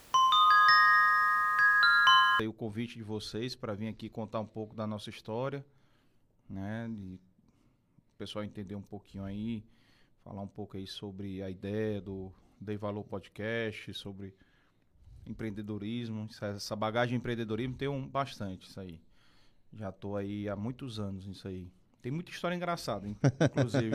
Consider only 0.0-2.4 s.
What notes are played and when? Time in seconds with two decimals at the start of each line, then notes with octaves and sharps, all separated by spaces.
0.14 C6
0.32 D#6
0.50 G#6
0.68 A#6
1.59 G#6
1.83 F6
2.07 C6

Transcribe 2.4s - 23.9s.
aí o convite de vocês para vir aqui contar um pouco da nossa história, né? E o pessoal entender um pouquinho aí, falar um pouco aí sobre a ideia do Dei Valor Podcast, sobre empreendedorismo, essa- bagagem de empreendedorismo tem um bastante isso aí. Já tô aí há muitos anos nisso aí. Tem muita história engraçada, inclusive